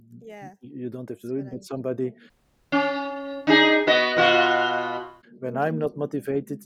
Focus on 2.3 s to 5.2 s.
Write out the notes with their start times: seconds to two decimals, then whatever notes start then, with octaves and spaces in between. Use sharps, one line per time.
2.72 C#4
3.47 D4 D#4 G#4
3.87 B3 F#4 D#5
4.17 B2 F4 F#4